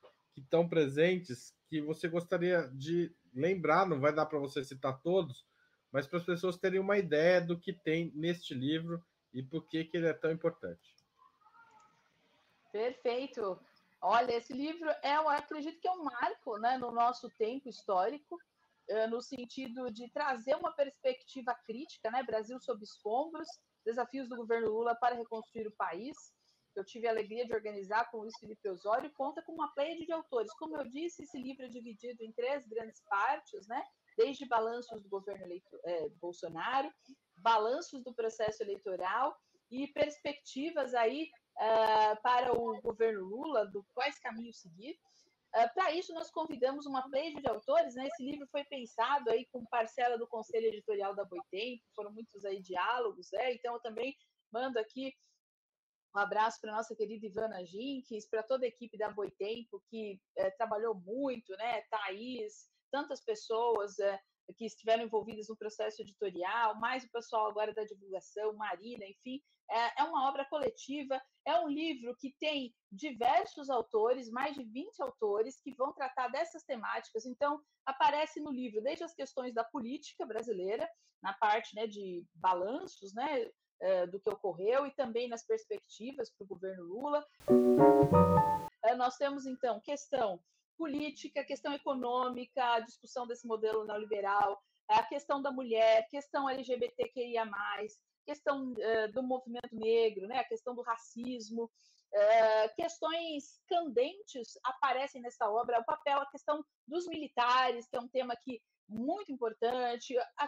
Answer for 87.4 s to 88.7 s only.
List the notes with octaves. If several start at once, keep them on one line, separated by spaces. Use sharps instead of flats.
B3 F#4 D5
D4 D#4 G#4 C#5 F5 A#5
F#2 F3 B4 D5 A#5 D#6
A5